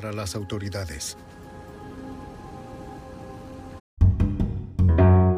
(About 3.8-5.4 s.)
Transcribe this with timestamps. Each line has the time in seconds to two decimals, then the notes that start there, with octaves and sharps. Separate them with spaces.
4.01 F#2
4.20 G2
4.40 F#2
4.79 F#2
4.88 E2
4.98 F#2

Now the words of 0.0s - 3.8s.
a las autoridades.